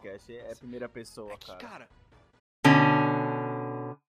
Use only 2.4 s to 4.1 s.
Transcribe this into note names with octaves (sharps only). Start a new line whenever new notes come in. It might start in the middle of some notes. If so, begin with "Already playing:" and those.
B2 D3 C#4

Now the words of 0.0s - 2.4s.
cast, é a primeira pessoa, É que, cara. cara,